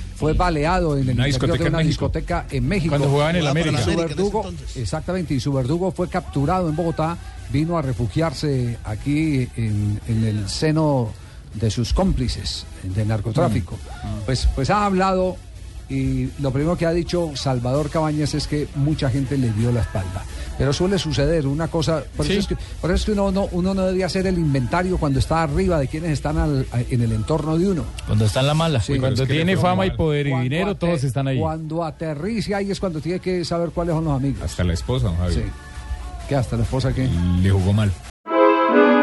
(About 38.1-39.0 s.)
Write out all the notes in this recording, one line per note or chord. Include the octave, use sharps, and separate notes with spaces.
E4 G#4 C5
B3 D4 G#4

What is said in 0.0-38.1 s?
fue baleado en el Una interior de en una México. discoteca en México. Cuando jugaba en el Y América. su verdugo, exactamente, y su verdugo fue capturado en Bogotá. Vino a refugiarse aquí en, en el seno de sus cómplices de narcotráfico. Pues, pues ha hablado y lo primero que ha dicho Salvador Cabañas es que mucha gente le dio la espalda. Pero suele suceder una cosa, por, Sí. eso, es que, por eso es que uno, no, uno no debe hacer el inventario cuando está arriba de quienes están al- en el entorno de uno. Cuando está en la mala. Sí, Cuando tiene fama y poder y Cuando dinero, ate- todos están ahí. Cuando aterriza ahí es cuando tiene que saber cuáles son los amigos. Hasta la esposa, don. Sí. ¿Qué hasta la esposa que Le jugó mal.